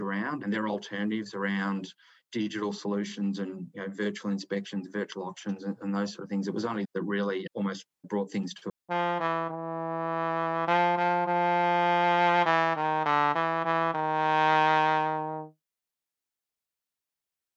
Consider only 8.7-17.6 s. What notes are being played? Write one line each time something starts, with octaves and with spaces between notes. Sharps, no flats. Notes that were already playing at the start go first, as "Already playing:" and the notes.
F3
E3
E3
F3
F3
F3
E3
D#3
D3
E3
E3
D#3